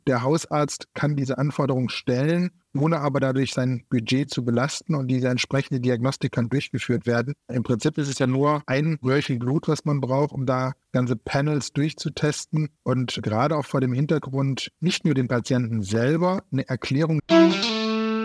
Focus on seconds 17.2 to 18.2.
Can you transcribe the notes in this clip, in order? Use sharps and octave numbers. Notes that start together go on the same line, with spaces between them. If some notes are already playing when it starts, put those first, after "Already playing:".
F#3 E4
G3
A#3
A3